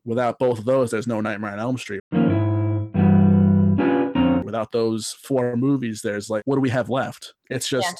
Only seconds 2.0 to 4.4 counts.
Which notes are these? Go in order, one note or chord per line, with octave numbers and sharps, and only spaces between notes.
D#3 F3 A#3 C#4
G#2 E4
G2 E3 G3 B3 F#4
C#4 D4 F4 G4 B4 G#5
F2 D3 C4 C#4 A#5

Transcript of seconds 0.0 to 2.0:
Without both of those, there's no Nightmare on Elm Street.